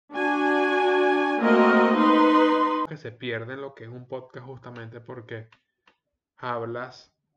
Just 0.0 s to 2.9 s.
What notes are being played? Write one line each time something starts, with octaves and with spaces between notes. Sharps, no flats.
D4 F#4 G#5
A3 A#3 C4 F#4 A#4 D#5
D#4 B4 C6